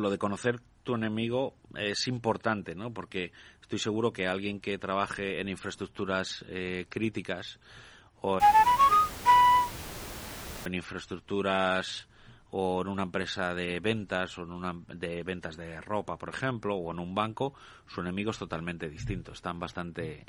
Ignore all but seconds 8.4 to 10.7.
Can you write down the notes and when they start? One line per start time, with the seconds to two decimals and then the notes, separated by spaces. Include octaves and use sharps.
8.41 G#5
8.53 A5
8.65 B5
8.78 C#6
8.90 D#6
9.26 B5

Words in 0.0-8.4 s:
lo de conocer tu enemigo es importante, ¿no? Porque estoy seguro que alguien que trabaje en infraestructuras eh, críticas o